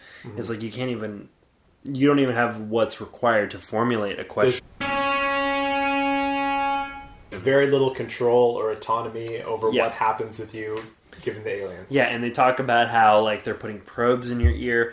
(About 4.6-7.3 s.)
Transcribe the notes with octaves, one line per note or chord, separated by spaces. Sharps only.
C#4 C#5